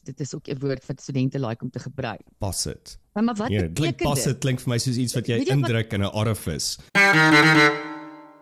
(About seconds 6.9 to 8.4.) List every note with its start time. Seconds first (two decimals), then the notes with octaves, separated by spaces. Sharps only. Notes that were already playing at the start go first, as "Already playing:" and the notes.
6.95 G3
7.13 D#3
7.31 D3
7.42 D#3
7.55 D3